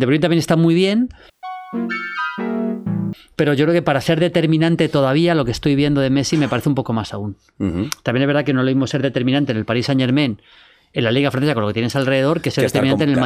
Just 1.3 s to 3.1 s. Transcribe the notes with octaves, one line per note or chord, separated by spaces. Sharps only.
F#5 C#6
F#3 A#3 E4 F4
E6 F6 G6 A6 C#7
B5 D#6 F6 G6
G3 A#3 F#4 G#4 A#4 E5
A2 E3 G3